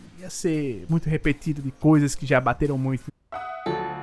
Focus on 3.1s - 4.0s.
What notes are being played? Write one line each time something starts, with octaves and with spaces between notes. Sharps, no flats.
E5 F#5 D#6
D2 F3 F#3 A4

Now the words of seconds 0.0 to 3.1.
ia ser muito repetido de coisas que já bateram muito